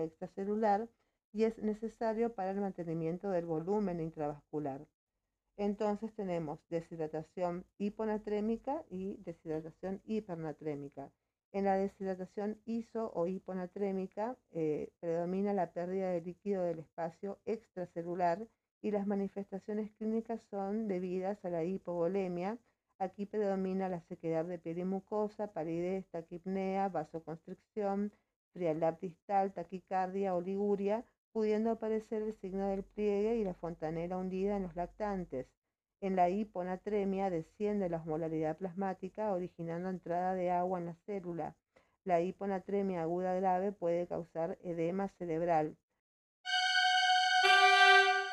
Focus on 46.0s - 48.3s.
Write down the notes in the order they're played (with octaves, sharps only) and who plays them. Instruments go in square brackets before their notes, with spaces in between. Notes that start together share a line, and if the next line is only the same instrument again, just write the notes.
[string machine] F#5 F#6 G6
[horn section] G4